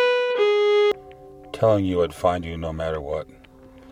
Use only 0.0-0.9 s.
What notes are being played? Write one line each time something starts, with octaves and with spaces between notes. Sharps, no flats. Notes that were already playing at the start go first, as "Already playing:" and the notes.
Already playing: B4
G#4